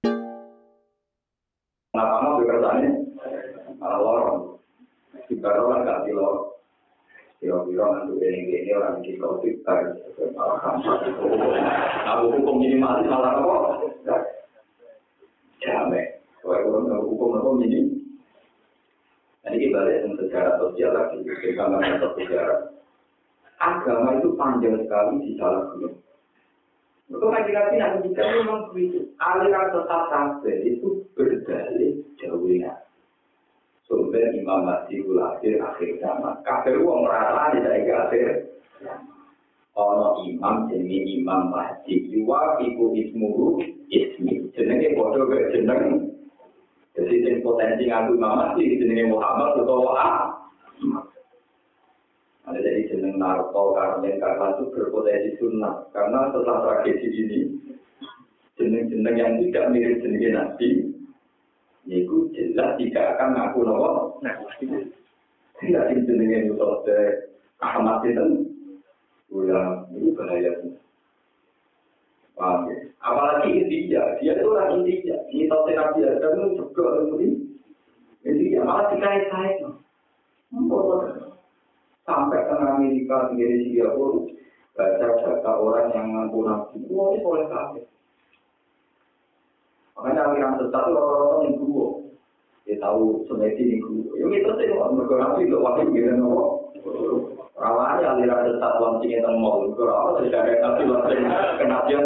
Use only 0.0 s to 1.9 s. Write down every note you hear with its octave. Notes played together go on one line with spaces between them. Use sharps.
A#3 F4 G#4 D5 G5